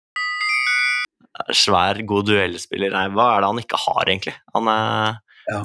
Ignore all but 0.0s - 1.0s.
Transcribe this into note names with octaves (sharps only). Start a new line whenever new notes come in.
D#6 B6
D#6 C7
D7
C#7
F#6 C#7
C7